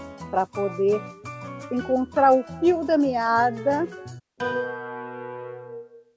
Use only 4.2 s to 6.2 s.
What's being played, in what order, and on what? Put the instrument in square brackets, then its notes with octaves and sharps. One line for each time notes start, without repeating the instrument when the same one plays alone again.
[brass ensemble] B2 [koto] B3 [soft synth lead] A#4 [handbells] G6